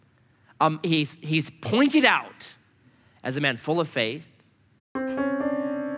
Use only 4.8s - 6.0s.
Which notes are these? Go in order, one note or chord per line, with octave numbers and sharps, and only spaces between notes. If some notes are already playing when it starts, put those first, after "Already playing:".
C4
C#4
D4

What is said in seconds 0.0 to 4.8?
um, he's, he's pointed out as a man full of faith